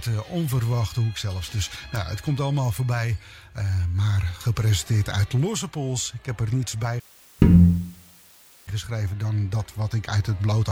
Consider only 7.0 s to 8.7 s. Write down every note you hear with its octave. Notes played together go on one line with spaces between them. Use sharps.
F2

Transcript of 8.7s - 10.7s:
geschreven dan dat wat ik uit het blote